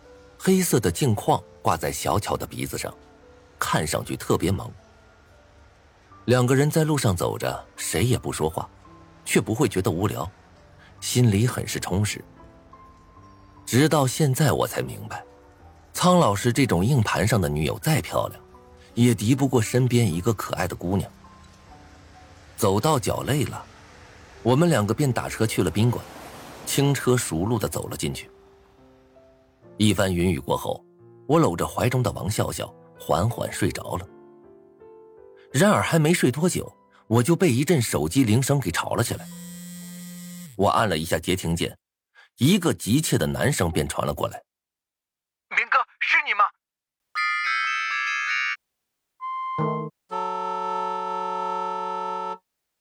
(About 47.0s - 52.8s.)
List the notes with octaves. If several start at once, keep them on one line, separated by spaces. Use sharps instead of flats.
D#6 F6 A6 B6 C7 D7
E6 G6 G#6 B6 C#7 D#7
D#6 E7
D6 G#6 C#7 E7
G#6 C7 D#7 E7
F#6 A6 A#6 C#7 D7 F7
C6
D#3 A3
F#3 A4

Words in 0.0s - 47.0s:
黑色的镜框挂在小巧的鼻子上，看上去特别萌。两个人在路上走着，谁也不说话，却不会觉得无聊。心里很是充实。直到现在，我才明白，苍老师这种硬盘上的女友再漂亮，也敌不过身边一个可爱的姑娘。走到脚累了，我们两个便打车去了宾馆，轻车熟路的走了进去。一番云雨过后，我搂着怀中的王笑笑，缓缓睡着了。然而还没睡多久，我就被一阵手机铃声给吵了起来。我按了一下接听键，一个急切的男声便传了过来：“明哥，是你吗？”